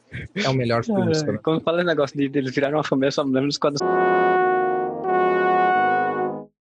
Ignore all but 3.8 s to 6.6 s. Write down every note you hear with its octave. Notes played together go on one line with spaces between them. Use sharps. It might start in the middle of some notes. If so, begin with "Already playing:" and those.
Already playing: F#2 F3 G#3 B3 F#4
F2 D#3 A#3
F#2 F3 G#3 B3 F#4
G#1 G#2 D#3 G#3 B3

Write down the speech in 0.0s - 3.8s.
É o melhor filme do Esquadrão. Quando fala o negócio de, de eles viraram uma família, só me lembro do Esquadrão